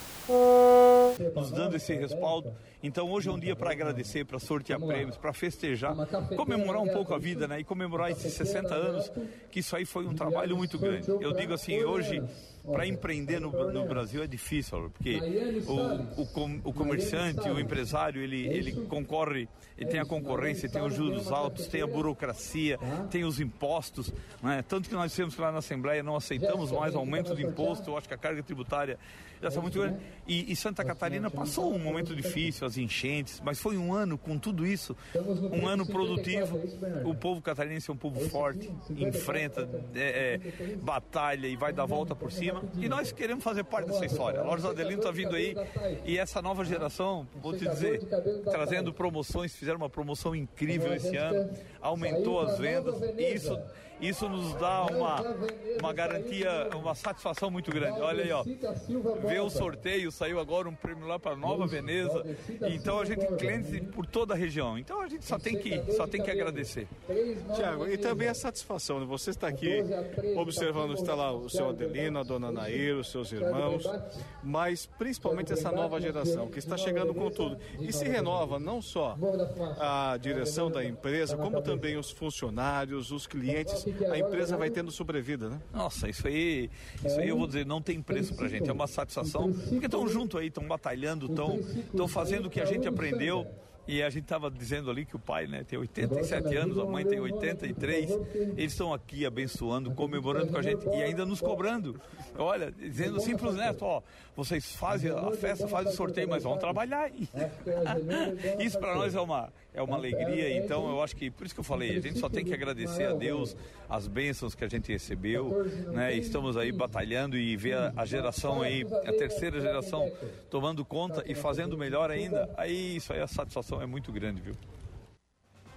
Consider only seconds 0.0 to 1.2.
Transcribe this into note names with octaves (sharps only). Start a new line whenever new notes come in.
B3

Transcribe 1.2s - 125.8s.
nos dando esse respaldo. Então hoje é um dia para agradecer, para sortear prêmios, para festejar, comemorar um pouco a vida, né? E comemorar esses 60 anos, que isso aí foi um trabalho muito grande. Eu digo assim, hoje para empreender no, no, Brasil é difícil, porque o, o, com, o, comerciante, o empresário, ele, ele concorre, ele tem a concorrência, tem os juros altos, tem a burocracia, tem os impostos. Né? Tanto que nós dissemos que lá na Assembleia não aceitamos mais aumento de imposto, eu acho que a carga tributária já está muito grande. E, e Santa Catarina passou um momento difícil, as enchentes, mas foi um ano com tudo isso, um ano produtivo. O povo catarinense é um povo forte, enfrenta, é, é, batalha e vai dar volta por cima E nós queremos fazer parte dessa história. A Lojas Adelino está vindo aí e essa nova geração, vou te dizer, trazendo promoções, fizeram uma promoção incrível esse ano, aumentou as vendas e isso isso nos dá uma, uma garantia, uma satisfação muito grande. Olha aí, ó, vê o sorteio, saiu agora um prêmio lá para Nova Veneza, então a gente tem clientes por toda a região, então a gente só tem que, só tem que agradecer. Tiago, e também a satisfação, né? você está aqui observando, está lá o seu Adelino, a dona Nair, os seus irmãos, mas principalmente essa nova geração que está chegando com tudo. E se renova não só a direção da empresa, como também os funcionários, os clientes. A empresa vai tendo sobrevida, né? Nossa, isso aí, isso aí eu vou dizer, não tem preço pra gente, é uma satisfação, porque estão junto aí, estão batalhando, estão fazendo o que a gente aprendeu. E a gente estava dizendo ali que o pai né, tem 87 anos, a mãe tem 83. Eles estão aqui abençoando, comemorando com a gente e ainda nos cobrando. Olha, dizendo assim para os netos: ó, vocês fazem a festa, fazem o sorteio, mas vão trabalhar aí. Isso para nós é uma, é uma alegria. Então eu acho que, por isso que eu falei, a gente só tem que agradecer a Deus as bênçãos que a gente recebeu. Né? Estamos aí batalhando e ver a, geração aí, a terceira geração, tomando conta e fazendo melhor ainda. Aí isso aí é a satisfação é muito grande, viu?